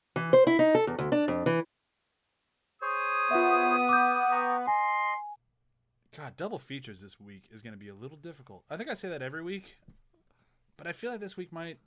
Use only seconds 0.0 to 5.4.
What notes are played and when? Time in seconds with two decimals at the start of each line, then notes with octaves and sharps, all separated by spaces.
0.16 E3
0.33 C5
0.47 E4
0.59 D#4
0.75 A4
0.87 E2
0.98 D2
1.12 D4
1.28 F2
1.46 E3
2.82 G#4 C5 C#5 D#6
3.31 B3 F4 E5
3.89 D6 G6
4.32 G5 A#5 C#6
4.67 D#5 G#5 C6